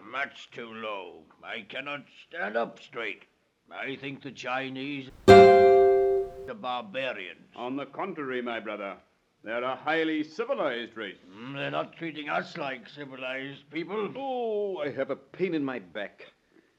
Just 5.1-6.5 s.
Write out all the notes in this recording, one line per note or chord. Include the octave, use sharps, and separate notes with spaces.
G4 C5 F5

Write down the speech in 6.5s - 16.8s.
are barbarians. On the contrary, my brother, they're a highly civilized race. Mm, They're not treating us like civilized people. Oh, I have a pain in my back.